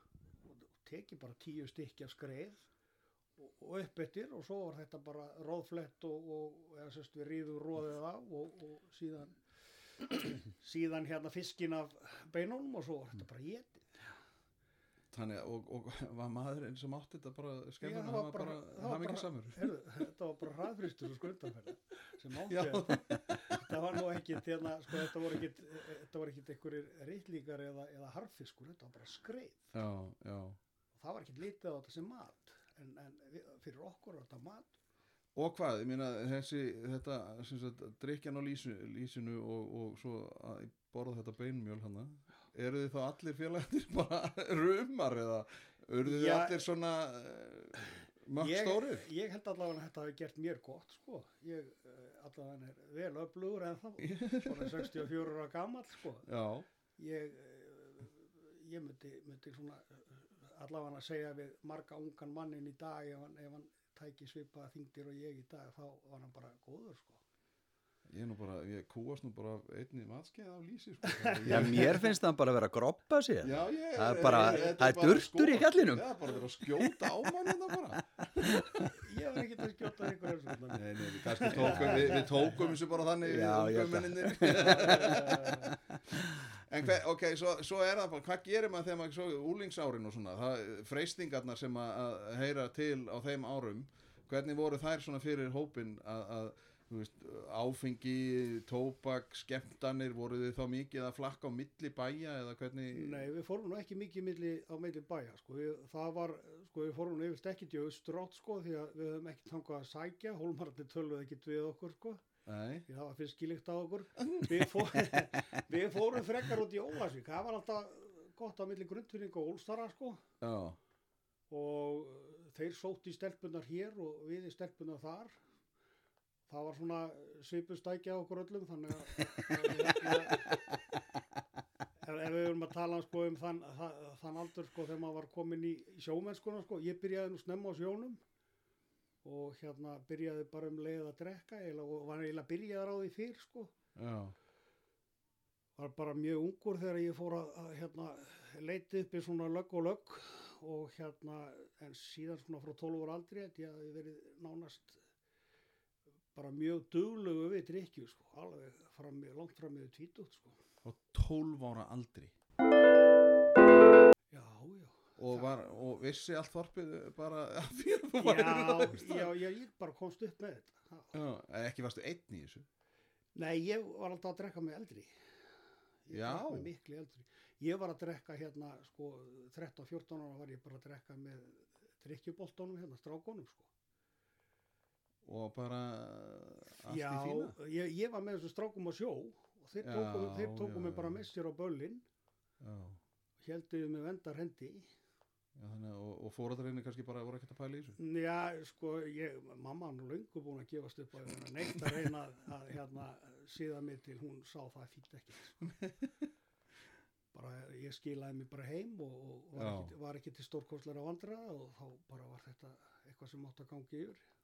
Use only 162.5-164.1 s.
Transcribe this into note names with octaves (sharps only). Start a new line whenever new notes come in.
C4 E4 A4 F5
D5
B4
D5
A3 C4 F4 G#4 B4
B4
A4
B4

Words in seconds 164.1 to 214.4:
Já, já. og, var, og vissi allt þorpið bara að þér þú það? já, já, ég bara komst upp með þetta. Já. Já, ekki varstu einn í þessu Nei, ég var alltaf að drekka með eldri. Ég Já. með miklu eldri. Ég var að drekka hérna, sko, 13-14 ára var ég bara að drekka með drikkjuboltónum hérna, strákonum, sko. Og bara allt Já, í fína ég, ég var með þessu strákum á sjó og þeir Já, tóku, þeir tóku já, mig bara já. með sér á böllin já, og helduðu með vendar hendi. já, þannig, að- og, og fóraðarinni kannski bara voru ekkert að pæla í þessu Já, sko, ég, mamma hann löngu búin að gefast upp að neitt að reyna að, hérna, síða mig til hún sá það fínt ekki. Sko. bara ég skilaði mig bara heim og, og var, Já. ekki, var ekki til stórkostlega vandra og þá bara var þetta eitthvað sem átt að gangi yfir.